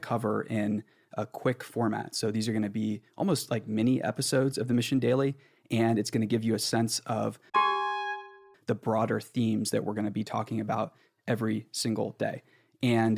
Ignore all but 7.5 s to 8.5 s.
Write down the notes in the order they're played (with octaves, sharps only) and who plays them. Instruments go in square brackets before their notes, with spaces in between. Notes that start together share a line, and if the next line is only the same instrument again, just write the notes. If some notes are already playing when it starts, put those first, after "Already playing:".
[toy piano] G4 C6 [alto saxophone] G#5